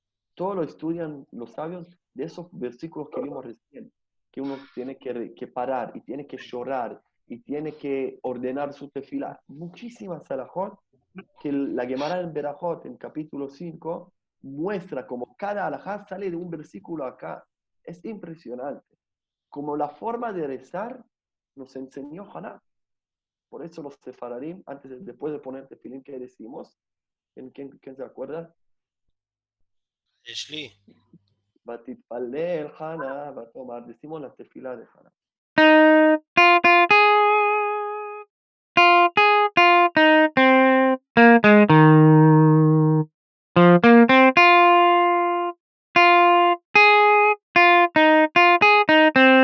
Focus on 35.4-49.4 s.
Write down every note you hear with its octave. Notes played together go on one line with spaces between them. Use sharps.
D#4
F4
F4
G#4
F4
G#4
F4
D#4
C4
A#3
G#3
D#3
F3
A#3
C4
F4
F4
G#4
F4
D#4
F4
G#4
D#4
C4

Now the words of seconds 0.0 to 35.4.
Todo lo estudian los sabios de esos versículos que vimos recién, que uno tiene que, que parar y tiene que llorar y tiene que ordenar su tefila. Muchísimas alajot que la Gemara en Berajot, en capítulo 5, muestra como cada alajá sale de un versículo acá. Es impresionante. Como la forma de rezar nos enseñó Haná. Por eso los sefaradim, antes, después de poner tefilín, ¿qué decimos? ¿En quién, quién se acuerda? Eshli. el Haná, va a tomar, decimos la tefila de Haná.